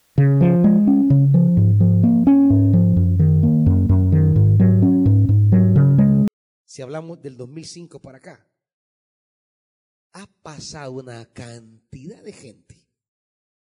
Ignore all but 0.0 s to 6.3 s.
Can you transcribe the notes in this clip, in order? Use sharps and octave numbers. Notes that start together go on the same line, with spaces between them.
C#3
F3
G#3
C#4
C#3
F3
G#2
F3
A#3
C#4
G#2
F3
F#2
D#3
A#3
F#2
F#2
D#3
G#2
F#3
C#4
G#2
G#2
F#3
C#3
G#3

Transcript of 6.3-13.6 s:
si hablamos del 2005 para acá, ha pasado una cantidad de gente